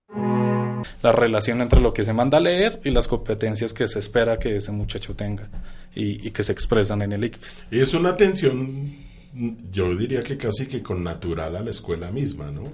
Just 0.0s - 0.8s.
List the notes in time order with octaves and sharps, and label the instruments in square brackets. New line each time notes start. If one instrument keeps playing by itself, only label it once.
[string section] B2 G#3